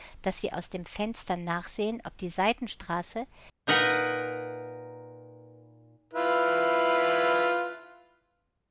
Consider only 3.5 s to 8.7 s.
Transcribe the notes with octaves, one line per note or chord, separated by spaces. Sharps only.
A#2 D#4 A#4 B4 F#5
E4 F4 B4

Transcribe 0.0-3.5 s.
dass sie aus dem Fenster nachsehen, ob die Seitenstraße,